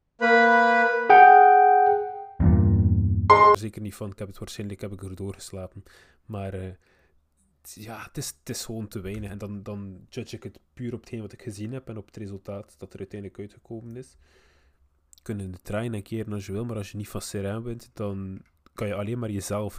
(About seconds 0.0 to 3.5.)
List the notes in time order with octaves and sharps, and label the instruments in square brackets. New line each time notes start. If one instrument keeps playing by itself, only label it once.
[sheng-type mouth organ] A#3 B4 B5
[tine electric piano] G#4 F#5 G5
[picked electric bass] E2 G2 A#2
[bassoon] G#3 [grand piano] C6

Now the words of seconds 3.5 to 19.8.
zeker niet van. Ik heb het waarschijnlijk heb ik erdoor geslapen. Maar uh, ja, het is, het is gewoon te weinig. En dan, dan judge ik het puur op hetgeen wat ik gezien heb en op het resultaat dat er uiteindelijk uitgekomen is. Kunnen de trein een keer als je wil, maar als je niet van Serrain bent, dan kan je alleen maar jezelf